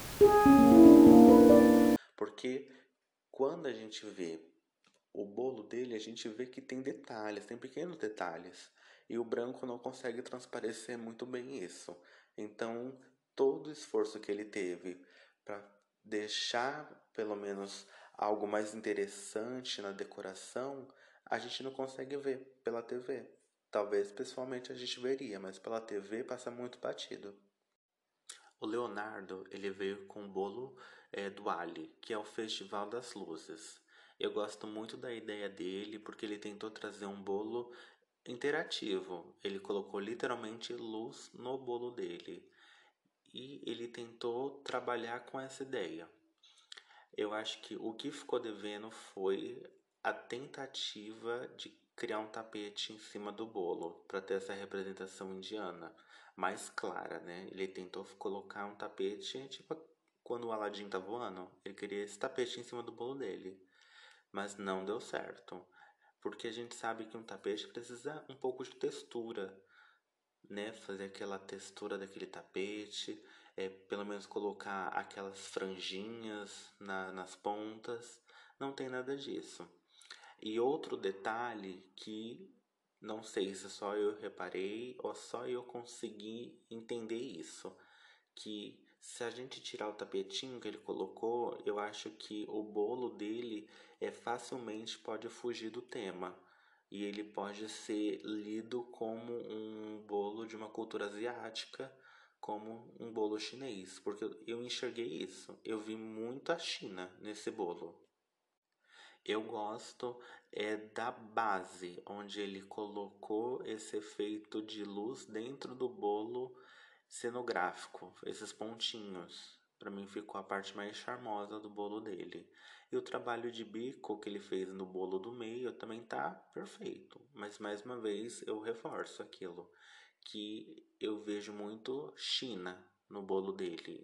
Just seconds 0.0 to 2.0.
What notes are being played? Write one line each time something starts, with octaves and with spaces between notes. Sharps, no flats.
G#4
C#4
A#3
E4
D4
A#3
B4
D5